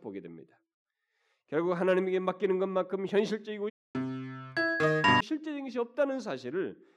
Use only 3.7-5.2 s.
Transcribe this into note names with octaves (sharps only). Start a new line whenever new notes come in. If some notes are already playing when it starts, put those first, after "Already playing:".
C3
E4 G#6
D#3 D#5
G2 B2 B5 A#6 F7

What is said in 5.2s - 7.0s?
실제적인 것이 없다는 사실을